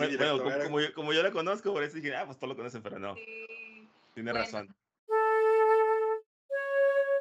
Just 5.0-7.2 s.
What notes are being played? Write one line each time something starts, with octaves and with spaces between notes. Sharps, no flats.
A4
C#5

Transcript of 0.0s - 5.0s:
Bueno, como, yo, como, yo, la conozco, por eso dije, ah, pues todos lo conocen, pero no. Sí. Tiene bueno, razón.